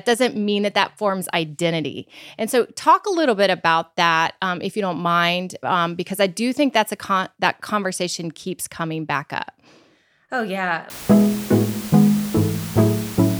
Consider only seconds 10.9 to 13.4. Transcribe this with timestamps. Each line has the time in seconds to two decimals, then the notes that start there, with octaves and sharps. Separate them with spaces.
11.09 B2 G#3 B3 E4 G#4
11.50 A2 G#3 B3 F#4
11.92 D#3 G#3 B3
12.34 G#2 E3 A3 E4
12.76 A2 F#3 A3 E4 G#4
13.18 A2 F#3 C#4 E4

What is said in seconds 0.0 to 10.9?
doesn't mean that that forms identity. And so talk a little bit about that um, if you don't mind um, because i do think that's a con- that conversation keeps coming back up Oh, yeah.